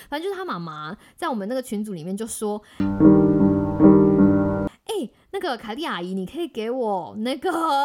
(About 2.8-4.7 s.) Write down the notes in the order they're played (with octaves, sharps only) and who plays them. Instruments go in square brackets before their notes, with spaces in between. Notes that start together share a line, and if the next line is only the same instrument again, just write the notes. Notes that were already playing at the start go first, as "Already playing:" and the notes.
Already playing: [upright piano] G2
D#3 G3
G2
D#3 G3
G2